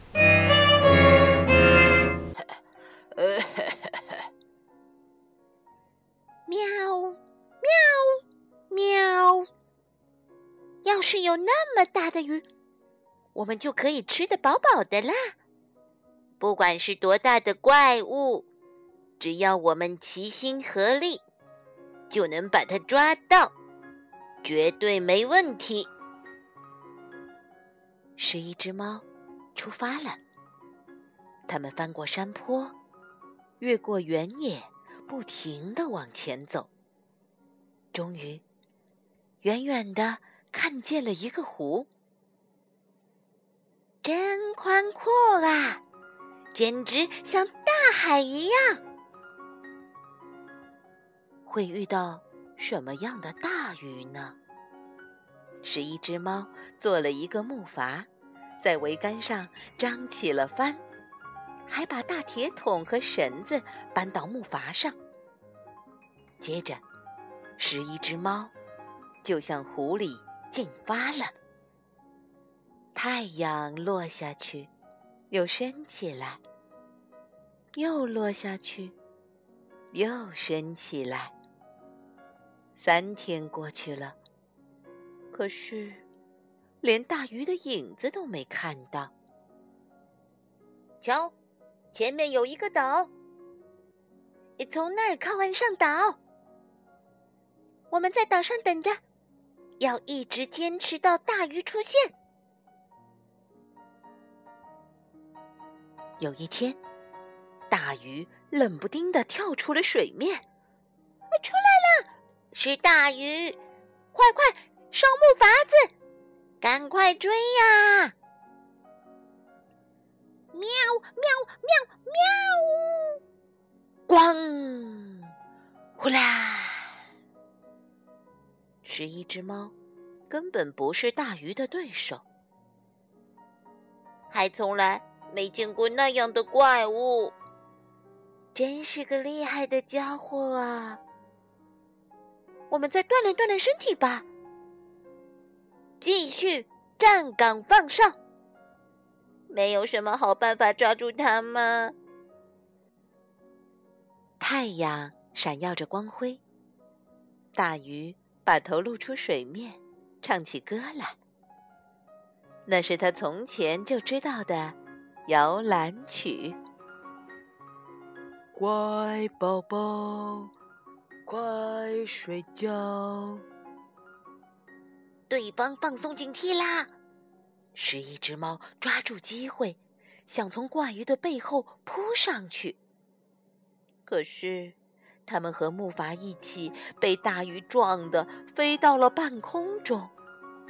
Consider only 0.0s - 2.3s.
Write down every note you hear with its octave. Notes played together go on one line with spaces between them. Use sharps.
G2 E3 D#5
D5
F2 C#3 E3 C#5
E2 C#3 F3 C5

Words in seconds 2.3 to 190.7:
呃，喵喵喵！要是有那么大的鱼，我们就可以吃得饱饱的啦。不管是多大的怪物，只要我们齐心合力，就能把它抓到，绝对没问题。十一只猫出发了，它们翻过山坡，越过原野，不停的往前走。终于，远远的看见了一个湖，真宽阔啊！简直像大海一样。会遇到什么样的大鱼呢？是一只猫做了一个木筏，在桅杆上张起了帆，还把大铁桶和绳子搬到木筏上。接着，十一只猫就向湖里进发了。太阳落下去。又升起来，又落下去，又升起来。三天过去了，可是连大鱼的影子都没看到。瞧，前面有一个岛，你从那儿靠岸上岛。我们在岛上等着，要一直坚持到大鱼出现。有一天，大鱼冷不丁的跳出了水面，我出来了！是大鱼，快快烧木筏子，赶快追呀！喵喵喵喵！咣！呼啦！十一只猫根本不是大鱼的对手，还从来没见过那样的怪物，真是个厉害的家伙啊！我们再锻炼锻炼身体吧，继续站岗放哨。没有什么好办法抓住它吗？太阳闪耀着光辉，大鱼把头露出水面，唱起歌来。那是他从前就知道的摇篮曲。乖宝宝，快睡觉。对方放松警惕啦！十一只猫抓住机会，想从怪鱼的背后扑上去。可是，他们和木筏一起被大鱼撞得飞到了半空中。